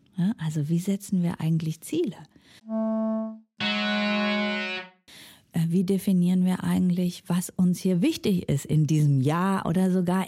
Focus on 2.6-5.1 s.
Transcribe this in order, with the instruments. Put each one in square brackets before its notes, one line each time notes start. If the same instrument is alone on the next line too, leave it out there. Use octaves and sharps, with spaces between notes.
[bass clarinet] A3
[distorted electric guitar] F#3 [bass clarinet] G#3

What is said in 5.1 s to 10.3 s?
Äh, wie definieren wir eigentlich, was uns hier wichtig ist in diesem Jahr oder sogar